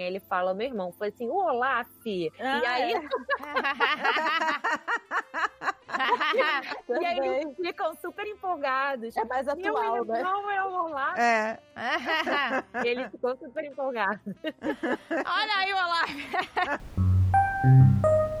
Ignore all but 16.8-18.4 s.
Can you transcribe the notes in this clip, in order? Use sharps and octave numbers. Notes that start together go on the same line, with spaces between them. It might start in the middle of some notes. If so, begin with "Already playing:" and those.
F#2
G5
C3
G2
D#5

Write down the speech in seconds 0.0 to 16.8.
Aí ele fala, meu irmão. Foi assim, o Olaf. e aí, 哈哈哈哈哈哈哈哈！E aí eles ficam super empolgados. É mais Meu atual, né? irmão é o Olaf. É. E ele ficou super empolgado. Olha aí, Olaf.